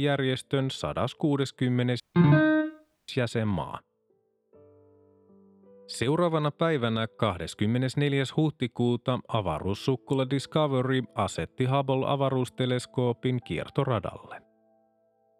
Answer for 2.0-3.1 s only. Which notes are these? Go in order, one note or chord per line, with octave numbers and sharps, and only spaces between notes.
F3
D3
D#4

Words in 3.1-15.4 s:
jäsenmaa. Seuraavana päivänä 24. huhtikuuta avaruussukkula Discovery asetti Hubble-avaruusteleskoopin kiertoradalle.